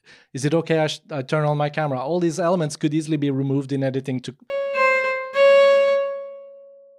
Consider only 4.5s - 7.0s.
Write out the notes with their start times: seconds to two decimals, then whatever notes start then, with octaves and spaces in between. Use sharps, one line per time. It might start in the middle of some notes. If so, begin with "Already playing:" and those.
Already playing: C#5
4.75 C5
5.35 C#5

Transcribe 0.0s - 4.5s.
is it okay I, sh- I turn on my camera? All these elements could easily be removed in editing to